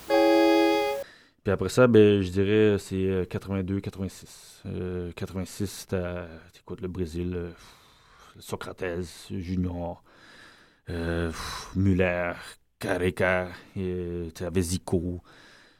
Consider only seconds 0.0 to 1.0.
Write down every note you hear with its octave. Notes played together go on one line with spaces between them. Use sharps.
E4 G#4 C#5 G5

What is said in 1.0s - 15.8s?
Puis après ça, ben, je dirais c'est euh, 82, 86. Euh, 86, t'as- t'écoutes le Brésil, euh, Socrates Junior, euh, Muller, Carreca, et, tu avais Zico.